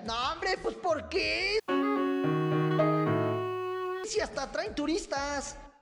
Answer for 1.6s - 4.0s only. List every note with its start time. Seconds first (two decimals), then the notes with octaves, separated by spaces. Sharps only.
1.68 C#4 F#4
1.83 G#4
1.96 C#4 F#4
2.24 D#3
2.51 D#3
2.70 F#4
2.79 D#4 G#4
3.06 A2 F#4